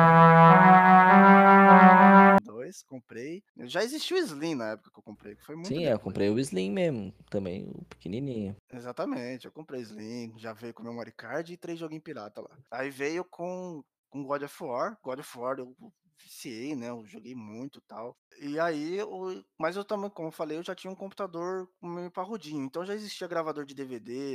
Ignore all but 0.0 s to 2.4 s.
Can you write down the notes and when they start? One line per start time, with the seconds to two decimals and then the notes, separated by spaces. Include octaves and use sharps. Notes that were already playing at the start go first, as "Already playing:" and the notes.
Already playing: E3
0.48 F#3
1.09 G3
1.68 F#3
1.98 G3